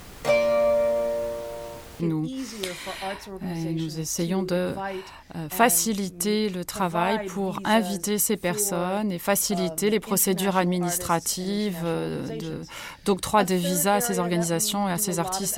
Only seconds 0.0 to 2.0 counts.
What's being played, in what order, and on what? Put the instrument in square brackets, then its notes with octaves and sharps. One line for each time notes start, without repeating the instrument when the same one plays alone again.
[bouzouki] A#3 F4 F#4 D5